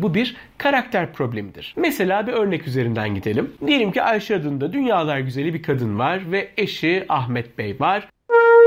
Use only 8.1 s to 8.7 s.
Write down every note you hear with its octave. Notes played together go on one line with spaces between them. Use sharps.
A#4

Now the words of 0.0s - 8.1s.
Bu bir karakter problemidir. Mesela bir örnek üzerinden gidelim. Diyelim ki Ayşe adında dünyalar güzeli bir kadın var ve eşi Ahmet Bey var.